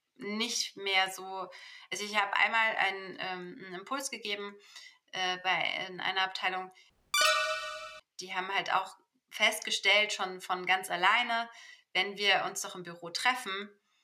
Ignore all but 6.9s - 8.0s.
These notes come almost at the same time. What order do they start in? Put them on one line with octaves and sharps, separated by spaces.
D6 F#6 D#5 E6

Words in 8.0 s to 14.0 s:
die haben halt auch festgestellt, schon von ganz alleine, wenn wir uns doch im Büro treffen,